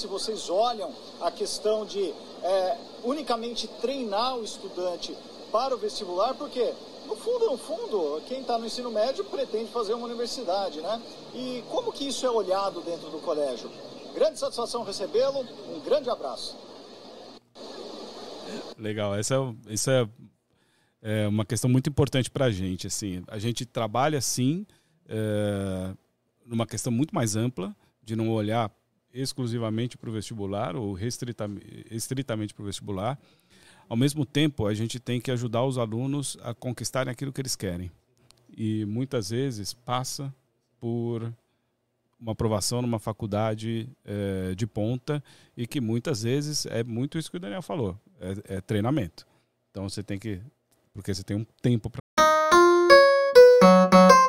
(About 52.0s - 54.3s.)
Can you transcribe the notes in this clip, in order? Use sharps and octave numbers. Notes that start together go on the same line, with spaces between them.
D#4
F4
C#5
B4
F#3
F#3
C5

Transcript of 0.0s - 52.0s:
se vocês olham a questão de é, unicamente treinar o estudante para o vestibular, porque no fundo, no fundo, quem está no ensino médio pretende fazer uma universidade, né? E como que isso é olhado dentro do colégio? Grande satisfação recebê-lo, um grande abraço. Legal, essa é, isso é, é uma questão muito importante para a gente. Assim, a gente trabalha sim é, numa questão muito mais ampla de não olhar exclusivamente para o vestibular ou restritamente, estritamente para o vestibular. Ao mesmo tempo, a gente tem que ajudar os alunos a conquistarem aquilo que eles querem. E muitas vezes passa por uma aprovação numa faculdade eh, de ponta e que muitas vezes é muito isso que o Daniel falou, é, é treinamento. Então você tem que, porque você tem um tempo para